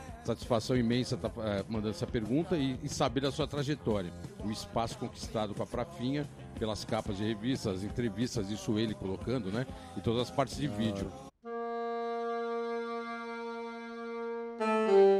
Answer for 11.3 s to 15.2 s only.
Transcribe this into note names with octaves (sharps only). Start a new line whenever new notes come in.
A#3
A3
G3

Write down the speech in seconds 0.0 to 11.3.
Satisfação imensa tá eh, mandando essa pergunta e, e saber da sua trajetória. O espaço conquistado com a Prafinha, pelas capas de revistas, entrevistas, isso ele colocando, né? E todas as partes de vídeo.